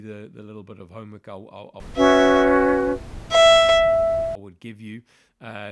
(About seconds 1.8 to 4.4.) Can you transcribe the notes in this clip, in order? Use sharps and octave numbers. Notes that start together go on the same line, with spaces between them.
C#4 F#4 B4 E5
E5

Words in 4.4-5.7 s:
would give you. Uh,